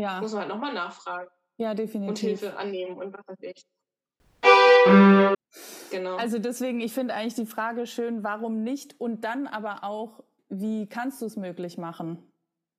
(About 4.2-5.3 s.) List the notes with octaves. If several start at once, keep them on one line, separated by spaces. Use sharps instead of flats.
G4 B4
G3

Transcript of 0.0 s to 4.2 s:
Ja. Muss man halt nochmal nachfragen. Ja, definitiv. Und Hilfe annehmen und was weiß ich.